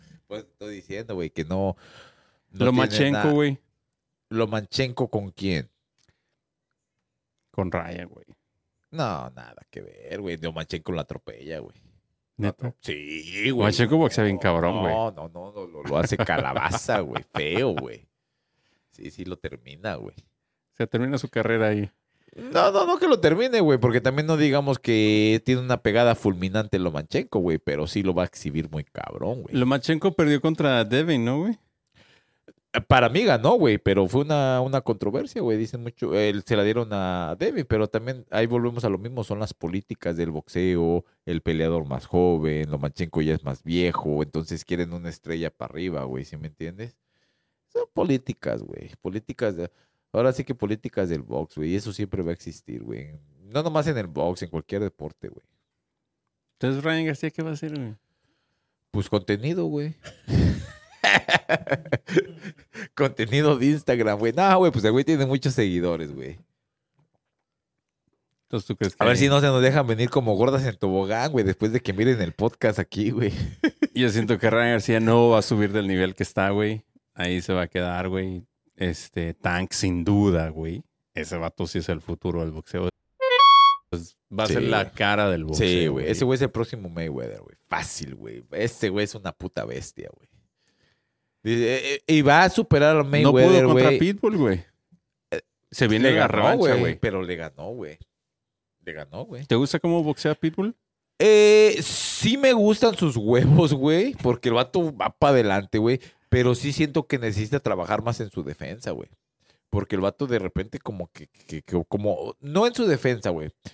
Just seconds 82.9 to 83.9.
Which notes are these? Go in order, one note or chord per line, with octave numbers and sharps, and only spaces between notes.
C5
B4
C#6